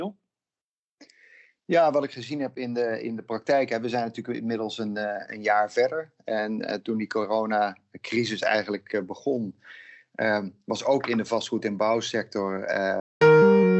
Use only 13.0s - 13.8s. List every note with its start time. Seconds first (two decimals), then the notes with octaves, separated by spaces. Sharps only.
13.21 D#3 A#4
13.42 G3
13.63 F#3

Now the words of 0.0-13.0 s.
op? Ja, wat ik gezien heb in de, in de praktijk. Hè, we zijn natuurlijk inmiddels een, eh, een jaar verder. En uh, toen die coronacrisis eigenlijk begon, uh, was ook in de vastgoed- en bouwsector